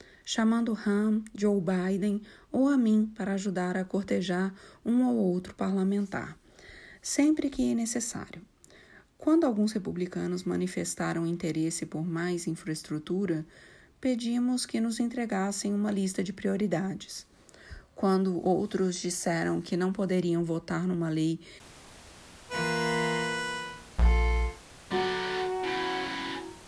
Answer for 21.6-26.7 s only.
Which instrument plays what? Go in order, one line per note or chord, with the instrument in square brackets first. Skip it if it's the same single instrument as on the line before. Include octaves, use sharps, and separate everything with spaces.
[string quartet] E3 A#3 F4 [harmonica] B4
[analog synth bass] A#1 [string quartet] F4 A4
[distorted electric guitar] D3 B3 [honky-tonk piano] F#3 [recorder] F#4
[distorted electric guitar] C#3 B3 [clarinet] E4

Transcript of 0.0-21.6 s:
chamando Ham, Joe Biden ou a mim para ajudar a cortejar um ou outro parlamentar, sempre que necessário. Quando alguns republicanos manifestaram interesse por mais infraestrutura, pedimos que nos entregassem uma lista de prioridades. Quando outros disseram que não poderiam votar numa lei